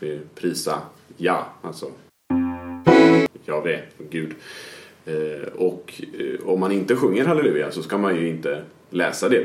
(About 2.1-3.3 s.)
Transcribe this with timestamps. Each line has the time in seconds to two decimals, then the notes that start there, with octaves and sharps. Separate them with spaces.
2.30 F2
2.87 E3 C4 C#4 E4 F#4 A4 B4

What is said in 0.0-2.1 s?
Det är prisa ja, alltså